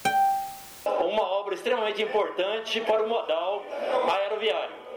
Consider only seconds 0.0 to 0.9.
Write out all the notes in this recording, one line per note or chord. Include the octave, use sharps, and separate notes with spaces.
G5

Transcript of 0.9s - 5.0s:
Uma obra extremamente importante para o modal aeroviário.